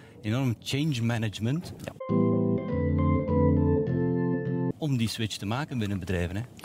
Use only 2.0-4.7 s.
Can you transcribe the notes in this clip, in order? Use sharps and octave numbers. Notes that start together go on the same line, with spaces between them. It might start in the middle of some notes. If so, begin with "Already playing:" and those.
Already playing: C5
A2 E3 G3 B3
C5
F2 D3 A3 C4 B4
C5
F2 D3 A3 C4 B4
A4
C3 F3 C4 A4
C3 F3 C4